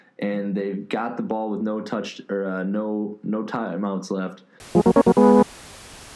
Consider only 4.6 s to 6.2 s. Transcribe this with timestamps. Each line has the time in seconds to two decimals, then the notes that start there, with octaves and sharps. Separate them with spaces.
4.75 F3 G#3
4.86 F#3 A#3
4.96 A#3 C#4
5.06 F#3 A#3
5.17 G#3 B3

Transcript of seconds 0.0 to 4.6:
And they've got the ball with no touch or uh, no no timeouts left,